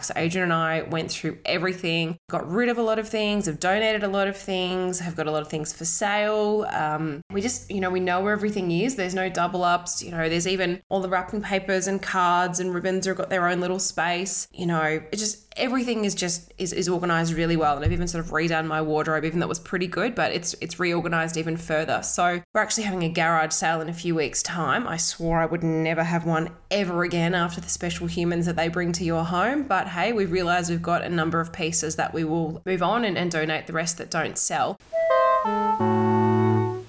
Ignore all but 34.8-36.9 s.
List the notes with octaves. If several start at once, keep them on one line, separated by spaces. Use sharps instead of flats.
E5
C5 D#5
G#3 A4 A5
A2 F#4 A5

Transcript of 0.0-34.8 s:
So Adrian and I went through through everything, got rid of a lot of things, have donated a lot of things, have got a lot of things for sale. Um, we just, you know, we know where everything is. There's no double ups. You know, there's even all the wrapping papers and cards and ribbons have got their own little space. You know, it just everything is just is, is organized really well and i've even sort of redone my wardrobe even that was pretty good but it's it's reorganized even further so we're actually having a garage sale in a few weeks time i swore i would never have one ever again after the special humans that they bring to your home but hey we've realized we've got a number of pieces that we will move on and, and donate the rest that don't sell.